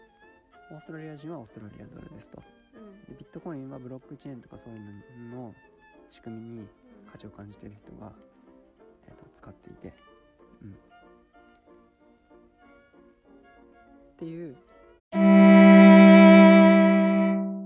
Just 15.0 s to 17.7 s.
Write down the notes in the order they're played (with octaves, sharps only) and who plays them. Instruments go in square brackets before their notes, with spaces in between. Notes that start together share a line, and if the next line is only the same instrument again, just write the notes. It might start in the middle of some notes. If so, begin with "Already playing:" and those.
[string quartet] G3 E4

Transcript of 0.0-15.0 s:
オーストラリア人はオーストラリアドルですと。うん。でビットコインはブロックチェーンとかそういうのの仕組みにうん価値を感じている人が、えー、と使っていて、うん、っていう